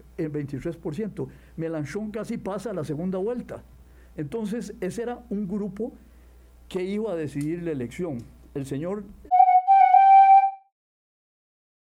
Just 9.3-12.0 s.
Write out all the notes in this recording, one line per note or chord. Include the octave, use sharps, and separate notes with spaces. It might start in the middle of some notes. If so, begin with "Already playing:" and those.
F#5
G5
F#5
G5
F#5
G5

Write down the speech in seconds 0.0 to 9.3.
el 23%. Mélenchon casi pasa a la segunda vuelta. Entonces, ese era un grupo que iba a decidir la elección. El señor